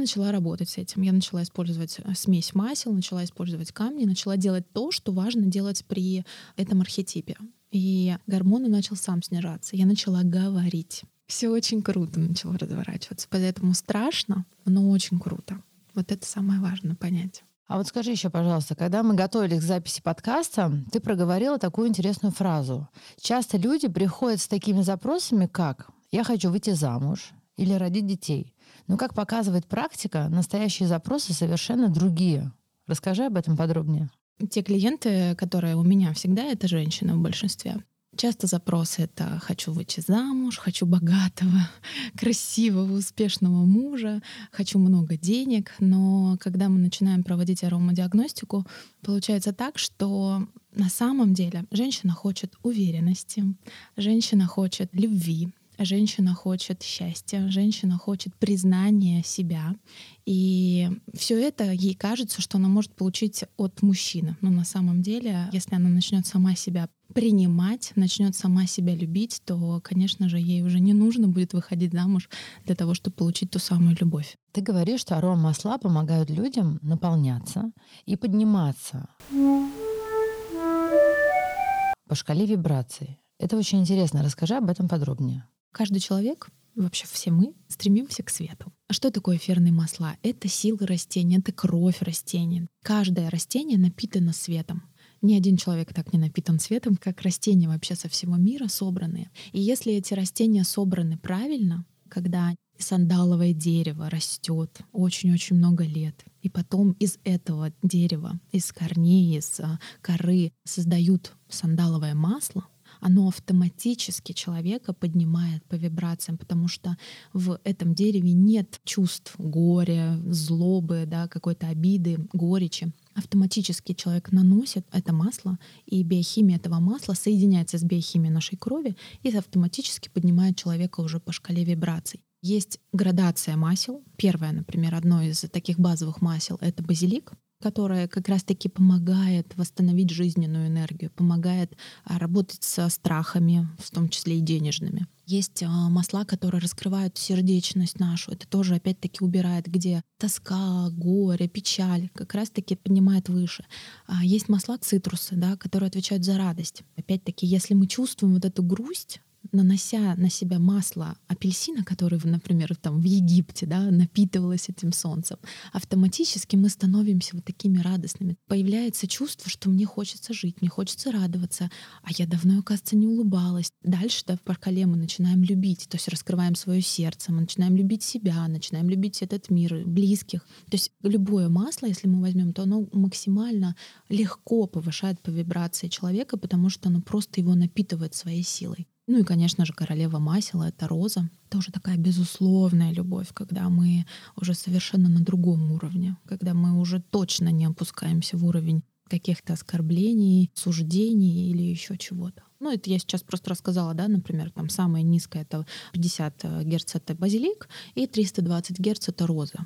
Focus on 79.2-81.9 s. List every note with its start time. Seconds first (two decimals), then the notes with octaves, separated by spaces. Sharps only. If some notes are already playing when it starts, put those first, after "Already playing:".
79.30 C#4
79.70 A4
79.96 A4
80.50 E4
80.90 D5
81.29 F#5
81.56 G5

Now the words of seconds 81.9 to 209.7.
по шкале вибраций. Это очень интересно. Расскажи об этом подробнее. Каждый человек вообще все мы стремимся к свету. А что такое эфирные масла? Это силы растения, это кровь растения. Каждое растение напитано светом. Ни один человек так не напитан светом, как растения вообще со всего мира собранные. И если эти растения собраны правильно, когда сандаловое дерево растет очень-очень много лет, и потом из этого дерева, из корней, из а, коры создают сандаловое масло, оно автоматически человека поднимает по вибрациям, потому что в этом дереве нет чувств горя, злобы, да, какой-то обиды, горечи. Автоматически человек наносит это масло, и биохимия этого масла соединяется с биохимией нашей крови и автоматически поднимает человека уже по шкале вибраций. Есть градация масел. Первое, например, одно из таких базовых масел— это базилик которая как раз-таки помогает восстановить жизненную энергию, помогает а, работать со страхами, в том числе и денежными. Есть а, масла, которые раскрывают сердечность нашу. Это тоже опять-таки убирает, где тоска, горе, печаль, как раз-таки поднимает выше. А, есть масла цитрусы, да, которые отвечают за радость. Опять-таки, если мы чувствуем вот эту грусть, нанося на себя масло апельсина, который, например, там в Египте, да, напитывалось этим солнцем, автоматически мы становимся вот такими радостными. Появляется чувство, что мне хочется жить, мне хочется радоваться, а я давно, оказывается, не улыбалась. Дальше да, в Паркале мы начинаем любить, то есть раскрываем свое сердце, мы начинаем любить себя, начинаем любить этот мир, близких. То есть любое масло, если мы возьмем, то оно максимально легко повышает по вибрации человека, потому что оно просто его напитывает своей силой. Ну и, конечно же, королева масела— это роза. Тоже такая безусловная любовь, когда мы уже совершенно на другом уровне, когда мы уже точно не опускаемся в уровень каких-то оскорблений, суждений или еще чего-то. Ну, это я сейчас просто рассказала, да, например, там самая низкая это 50 э, Гц это базилик, и 320 Гц это роза,